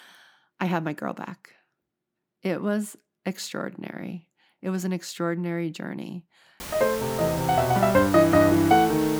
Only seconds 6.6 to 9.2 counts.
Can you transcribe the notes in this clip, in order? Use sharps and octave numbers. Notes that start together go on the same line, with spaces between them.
D#5
A3 C5
C3
E2 D#5
C3
F#5
B2 E5
F#5
G3
E5
G2 C5
E3 D#5
G2 D#5
E3
A3 F#5
D#3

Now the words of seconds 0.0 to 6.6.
I had my girl back. It was extraordinary. It was an extraordinary journey